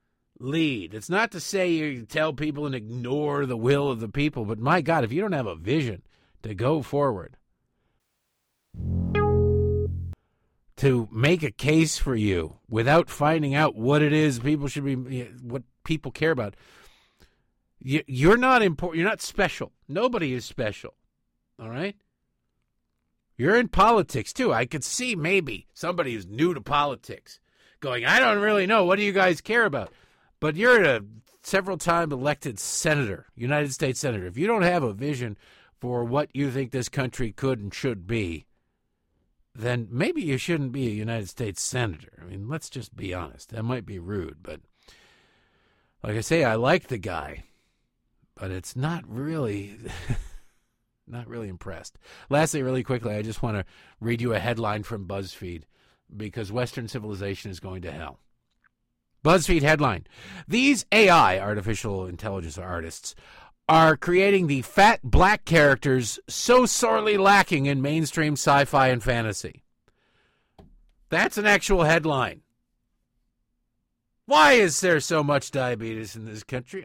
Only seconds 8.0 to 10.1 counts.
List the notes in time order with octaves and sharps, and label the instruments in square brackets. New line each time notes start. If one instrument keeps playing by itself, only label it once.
[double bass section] F1
[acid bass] G#4